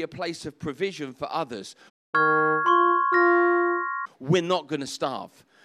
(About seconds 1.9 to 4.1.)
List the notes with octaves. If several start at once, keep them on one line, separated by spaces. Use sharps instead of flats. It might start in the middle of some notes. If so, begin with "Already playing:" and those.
D#3 C#6 F6 G#6
F4 C6 C#6
F4 F6 A#6